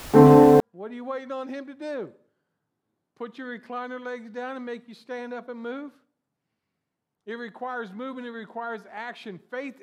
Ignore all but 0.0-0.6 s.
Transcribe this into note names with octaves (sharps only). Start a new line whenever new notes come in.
D3 A3 C4